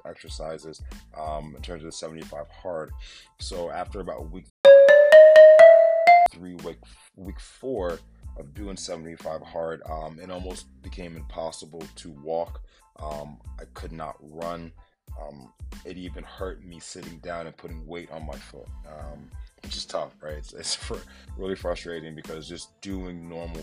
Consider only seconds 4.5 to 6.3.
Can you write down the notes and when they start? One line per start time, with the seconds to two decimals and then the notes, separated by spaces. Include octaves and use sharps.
4.65 C#5
4.89 D5
5.12 D#5
5.36 D#5
5.59 E5
6.07 F5